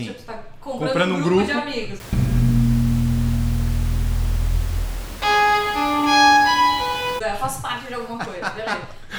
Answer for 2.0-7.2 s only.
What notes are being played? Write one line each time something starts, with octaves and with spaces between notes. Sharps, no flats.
E1 A#3
G#4
D4
G#5
B5
B4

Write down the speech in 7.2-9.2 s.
É, faz parte de alguma coisa, beleza.